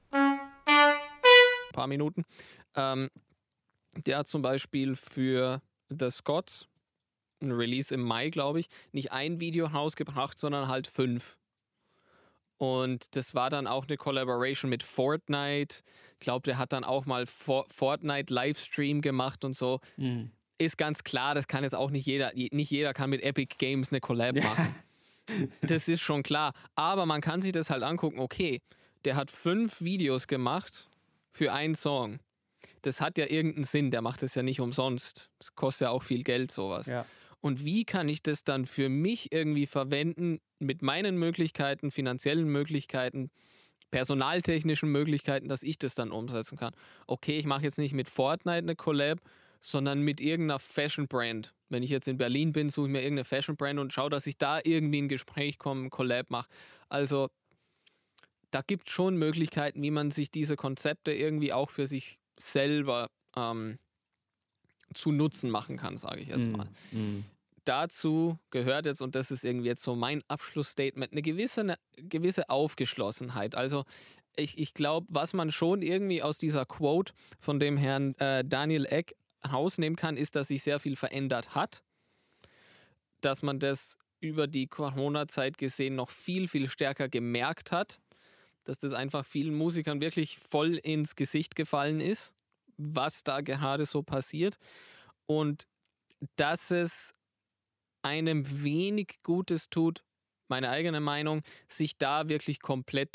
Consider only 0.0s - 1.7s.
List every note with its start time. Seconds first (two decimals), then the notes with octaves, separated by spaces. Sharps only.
0.13 C#4
0.68 D4
1.24 B4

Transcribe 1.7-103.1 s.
paar Minuten. Ähm, der hat zum Beispiel für The Scots, ein Release im Mai, glaube ich, nicht ein Video rausgebracht, sondern halt fünf. Und das war dann auch eine Collaboration mit Fortnite. Ich glaube, der hat dann auch mal For Fortnite Livestream gemacht und so. Mhm. Ist ganz klar, das kann jetzt auch nicht jeder, nicht jeder kann mit Epic Games eine Collab machen. das ist schon klar. Aber man kann sich das halt angucken, okay, der hat fünf Videos gemacht für einen Song. Das hat ja irgendeinen Sinn, der macht das ja nicht umsonst. Das kostet ja auch viel Geld, sowas. Ja. Und wie kann ich das dann für mich irgendwie verwenden, mit meinen Möglichkeiten, finanziellen Möglichkeiten, personaltechnischen Möglichkeiten, dass ich das dann umsetzen kann? Okay, ich mache jetzt nicht mit Fortnite eine Collab, sondern mit irgendeiner Fashion Brand. Wenn ich jetzt in Berlin bin, suche ich mir irgendeine Fashion Brand und schaue, dass ich da irgendwie ein Gespräch komme, ein Collab mache. Also da gibt es schon Möglichkeiten, wie man sich diese Konzepte irgendwie auch für sich selber ähm, zu Nutzen machen kann, sage ich jetzt mal. Mm, Dazu gehört jetzt, und das ist irgendwie jetzt so mein Abschlussstatement, eine gewisse, eine gewisse Aufgeschlossenheit. Also ich, ich glaube, was man schon irgendwie aus dieser Quote von dem Herrn äh, Daniel Eck rausnehmen kann, ist, dass sich sehr viel verändert hat. Dass man das über die Corona-Zeit gesehen noch viel, viel stärker gemerkt hat. Dass das einfach vielen Musikern wirklich voll ins Gesicht gefallen ist was da gerade so passiert und dass es einem wenig Gutes tut, meine eigene Meinung, sich da wirklich komplett